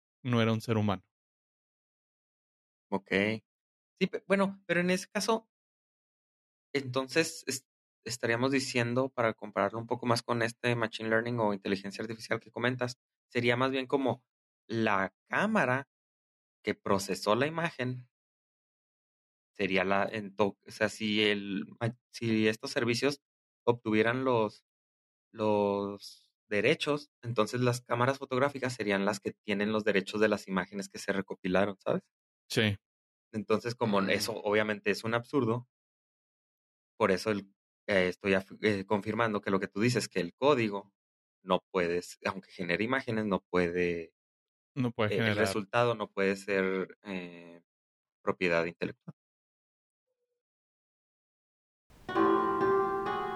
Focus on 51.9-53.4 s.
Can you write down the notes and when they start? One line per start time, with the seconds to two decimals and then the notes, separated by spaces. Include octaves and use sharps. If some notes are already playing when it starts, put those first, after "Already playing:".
52.09 F#4
52.15 A2 F3 F4 G4
52.61 F4 G4
53.06 F#4 G#4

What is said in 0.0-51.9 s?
no era un ser humano. Ok. Sí, bueno, pero en ese caso, entonces estaríamos diciendo, para compararlo un poco más con este Machine Learning o inteligencia artificial que comentas, sería más bien como la cámara que procesó la imagen sería la, o sea, si el, si estos servicios obtuvieran los, los derechos, entonces las cámaras fotográficas serían las que tienen los derechos de las imágenes que se recopilaron, ¿sabes? Sí. Entonces, como eso obviamente es un absurdo, por eso el, eh, estoy eh, confirmando que lo que tú dices, que el código no puedes, aunque genere imágenes, no puede no puede generar. El resultado no puede ser eh, propiedad intelectual.